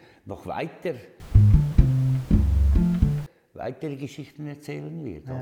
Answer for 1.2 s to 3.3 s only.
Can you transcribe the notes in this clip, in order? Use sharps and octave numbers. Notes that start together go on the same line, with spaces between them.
G#2
D3
C3
C#2 F#2
F3 A3
D3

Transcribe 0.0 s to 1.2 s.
noch weiter,